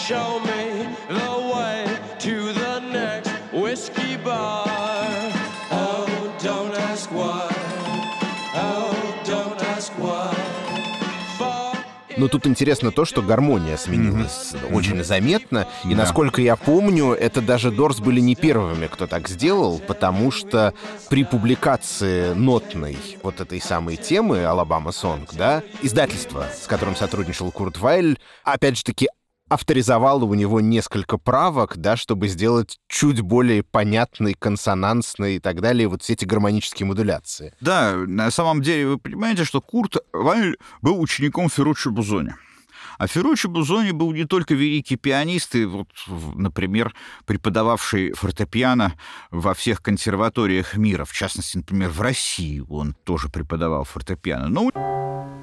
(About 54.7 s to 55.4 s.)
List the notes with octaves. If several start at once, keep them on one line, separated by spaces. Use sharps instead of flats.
C#3 G4